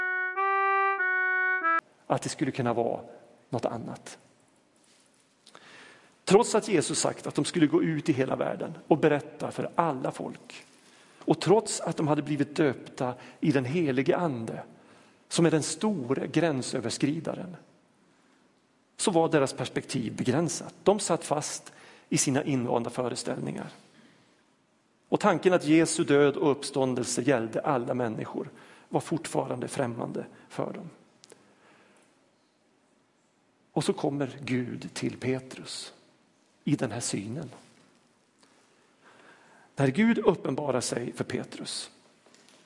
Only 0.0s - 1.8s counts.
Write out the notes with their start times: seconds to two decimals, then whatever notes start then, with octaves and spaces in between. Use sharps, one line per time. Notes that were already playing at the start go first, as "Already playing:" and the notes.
Already playing: F#4
0.37 G4
1.00 F#4
1.63 E4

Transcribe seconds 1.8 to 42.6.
att det skulle kunna vara något annat. Trots att Jesus sagt att de skulle gå ut i hela världen och berätta för alla folk. Och trots att de hade blivit döpta i den helige ande som är den store gränsöverskridaren. Så var deras perspektiv begränsat. De satt fast i sina invanda föreställningar. Och tanken att Jesu död och uppståndelse gällde alla människor var fortfarande främmande för dem. Och så kommer Gud till Petrus i den här synen. När Gud uppenbarar sig för Petrus